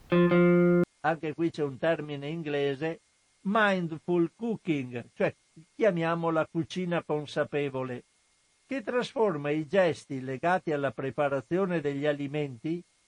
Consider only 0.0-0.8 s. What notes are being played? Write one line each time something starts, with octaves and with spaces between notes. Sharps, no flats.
F3
F3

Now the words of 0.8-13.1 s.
anche qui c'è un termine inglese, mindful cooking, cioè chiamiamola cucina consapevole, che trasforma i gesti legati alla preparazione degli alimenti